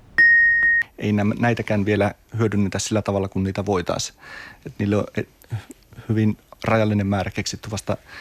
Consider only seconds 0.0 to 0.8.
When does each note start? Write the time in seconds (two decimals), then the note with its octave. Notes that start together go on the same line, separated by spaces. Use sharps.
0.18 A#6
0.63 A#6